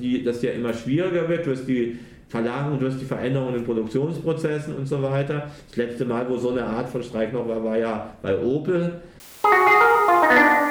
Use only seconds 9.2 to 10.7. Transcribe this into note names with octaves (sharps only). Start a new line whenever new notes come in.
G#4
F#4
G#4
A#4
G#4
F4
D#4
B3
D4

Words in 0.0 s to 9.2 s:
die, dass ja immer schwieriger wird durch die Verlagerung, durch die Veränderungen in Produktionsprozessen und so weiter. Das letzte Mal, wo so eine Art von Streik noch war, war ja bei Opel.